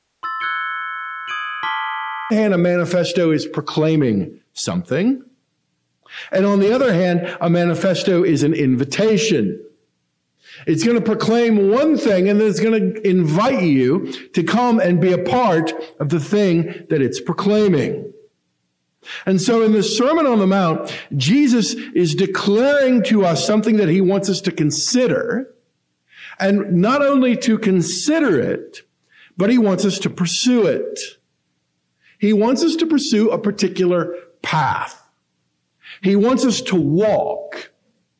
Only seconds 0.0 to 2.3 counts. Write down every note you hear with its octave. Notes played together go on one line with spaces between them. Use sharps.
C6 E6 A6
E6 F#6 G#6 C#7 G7
D#6 G#6 D7 D#7 F#7
A5 C6 D6 F6 B6 G7